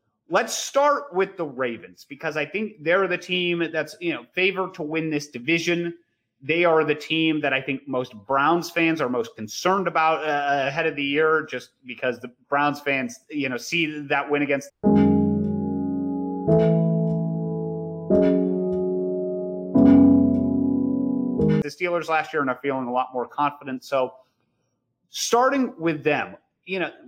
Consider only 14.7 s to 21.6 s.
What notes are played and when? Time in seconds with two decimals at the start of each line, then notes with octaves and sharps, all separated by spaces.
14.84 F#2 D#3 G#3
16.47 E3 A3 E4 A4
18.10 F#3 C#4 G#4 D#5
19.74 F#2 C#3 G#3 B3 E4
21.38 D#3 G#3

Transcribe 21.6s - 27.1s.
the Steelers last year and are feeling a lot more confident. So, starting with them, you know,